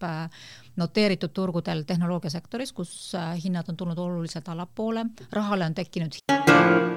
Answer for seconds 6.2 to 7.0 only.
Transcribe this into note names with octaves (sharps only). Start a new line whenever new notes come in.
C#4
A2 F3 A#3 D4